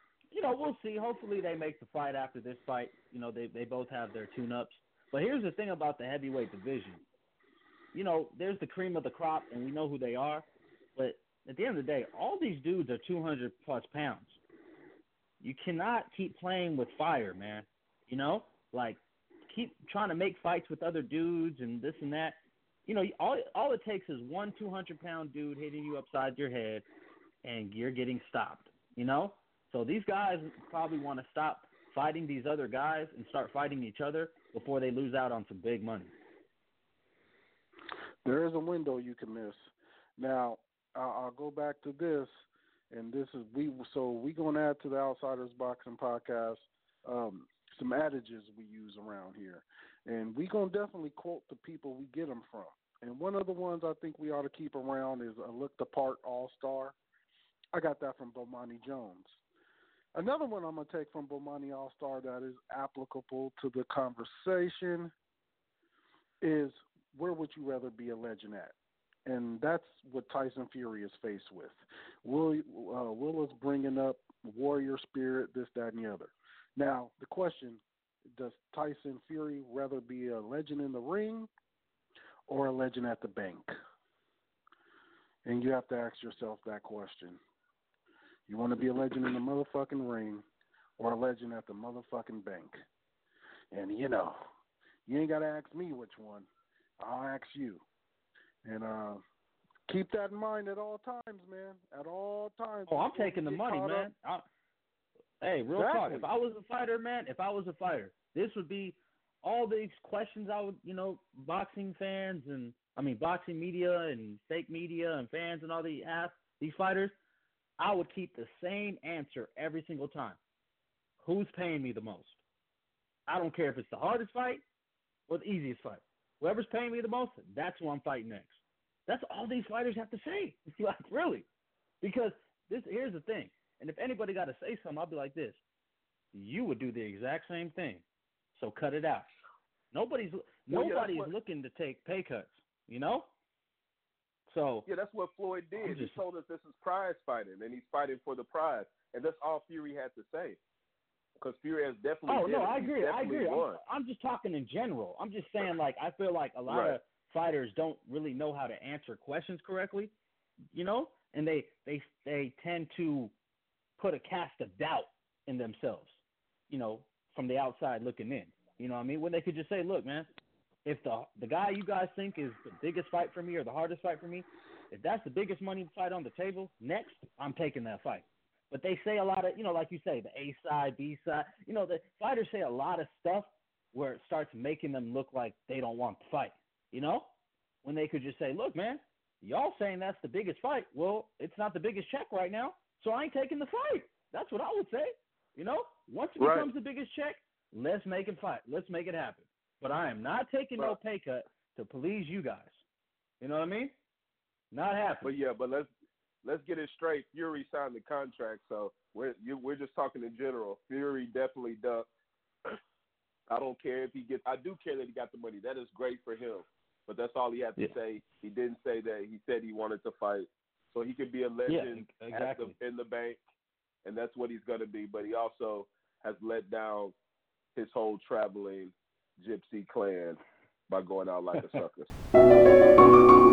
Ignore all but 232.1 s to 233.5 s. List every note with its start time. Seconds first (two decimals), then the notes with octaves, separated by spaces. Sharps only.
232.34 B2 E5
232.50 D5
232.66 C#5
232.81 D5
232.98 B2 C#6
233.13 D6
233.29 C#6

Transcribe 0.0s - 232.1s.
you know, we'll see. Hopefully they make the fight after this fight. You know, they they both have their tune ups. But here's the thing about the heavyweight division. You know, there's the cream of the crop and we know who they are. But at the end of the day, all these dudes are two hundred plus pounds. You cannot keep playing with fire, man. You know? Like keep trying to make fights with other dudes and this and that. You know, all all it takes is one two hundred pound dude hitting you upside your head, and you're getting stopped. You know, so these guys probably want to stop fighting these other guys and start fighting each other before they lose out on some big money. There is a window you can miss. Now, I'll, go back to this, and this is we. So we gonna add to the Outsiders Boxing podcast um, some adages we use around here, and we gonna definitely quote the people we get them from. And one of the ones I think we ought to keep around is a look the part all star. I got that from Bomani Jones. Another one I'm gonna take from Bomani All Star that is applicable to the conversation is where would you rather be a legend at? And that's what Tyson Fury is faced with. Will uh, Will is bringing up warrior spirit, this, that, and the other. Now the question: Does Tyson Fury rather be a legend in the ring or a legend at the bank? And you have to ask yourself that question. You want to be a legend in the motherfucking ring or a legend at the motherfucking bank? And you know, you ain't got to ask me which one. I'll ask you. And uh keep that in mind at all times, man. At all times. Oh, I'm taking the money, man. up- I, hey, real talk. If I was a fighter, man, if I was a fighter, this would be all these questions I would, you know, boxing fans and I mean boxing media and fake media and fans and all the ask these fighters. I would keep the same answer every single time. Who's paying me the most? I don't care if it's the hardest fight or the easiest fight. Whoever's paying me the most, that's who I'm fighting next. That's all these fighters have to say. like really, because this here's the thing. And if anybody got to say something, I'll be like this: you would do the exact same thing. So cut it out. Nobody's Well, yeah, nobody's what- looking to take pay cuts. You know. So Yeah, that's what Floyd did. Just- He told us this is prize fighting, and he's fighting for the prize, and that's all Fury had to say. Because Fury has definitely. Oh no. I agree. I agree. I'm. I'm just talking in general. I'm just saying like I feel like a lot Right. of fighters don't really know how to answer questions correctly, you know, and they they they tend to put a cast of doubt in themselves, you know, from the outside looking in. You know what I mean? When they could just say, "Look, man, if the the guy you guys think is the biggest fight for me or the hardest fight for me, if that's the biggest money fight on the table, next I'm taking that fight." But they say a lot of, you know, like you say, the A side, B side. You know, the fighters say a lot of stuff where it starts making them look like they don't want to fight. You know, when they could just say, "Look, man, y'all saying that's the biggest fight. Well, it's not the biggest check right now, so I ain't taking the fight." That's what I would say. You know, once it Right. becomes the biggest check, let's make it fight. Let's make it happen. But I am not taking no pay cut to please you guys. You know what I mean? Not happening. But yeah, but let's let's get it straight. Fury signed the contract, so we're you, we're just talking in general. Fury definitely ducked. I don't care if he gets. I do care that he got the money. That is great for him. But that's all he had to Yeah. say. He didn't say that. He said he wanted to fight, so he could be a legend Yeah, exactly. at the, in the bank, and that's what he's going to be. But he also has let down his whole traveling gypsy clan by going out like a sucker.